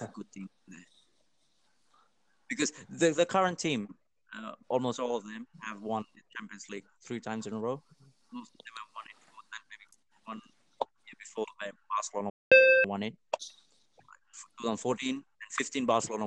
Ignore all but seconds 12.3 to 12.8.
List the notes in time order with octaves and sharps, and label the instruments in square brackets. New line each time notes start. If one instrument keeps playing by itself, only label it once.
[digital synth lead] C5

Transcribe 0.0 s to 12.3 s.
good teams there. Because the the current team, uh, almost all of them have won the Champions League three times in a row. Most of them have won it four times, maybe one year before Barcelona